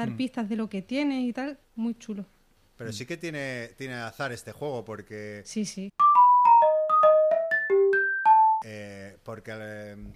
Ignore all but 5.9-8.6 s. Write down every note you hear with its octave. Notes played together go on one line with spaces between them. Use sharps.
D6
B5
A#5
D#5
D#6
D#5
E5
A6
G4
G6
A5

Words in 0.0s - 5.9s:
dar pistas de lo que tienes y tal, muy chulo. Pero sí que tiene, tiene azar este juego, porque. Sí, sí.